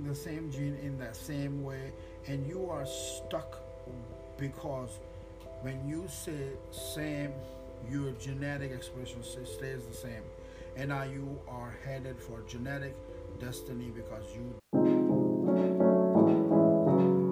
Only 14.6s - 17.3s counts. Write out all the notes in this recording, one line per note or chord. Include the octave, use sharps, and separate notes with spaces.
C3 F3 G#3 C4 D#4
C3 F3 G#3 C4 D#4
F#3 A3 C#4
F#3 A3 C#4
A2 E3 G#3 C#4 E4
A2 E3 G#3 C#4 E4
C#3 F#3 B3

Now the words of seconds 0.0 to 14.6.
the same gene in that same way and you are stuck because when you say same your genetic expression stays the same and now you are headed for genetic destiny because you